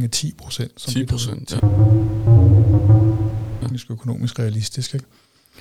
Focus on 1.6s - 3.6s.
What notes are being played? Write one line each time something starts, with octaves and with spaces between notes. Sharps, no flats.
G#2
A2
A#2
F#2
G2
G#2
A2
G#2
A2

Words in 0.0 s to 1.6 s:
af 10 procent, som 10%, det er ja.